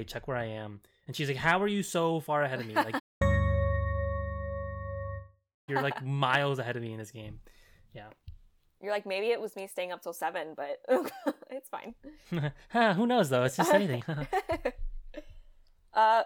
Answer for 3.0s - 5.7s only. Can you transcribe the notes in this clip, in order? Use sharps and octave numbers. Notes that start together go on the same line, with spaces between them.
D2 G2 C#5 C#6 A#6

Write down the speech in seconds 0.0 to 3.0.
check where I am," and she's like, "How are you so far ahead of me? Like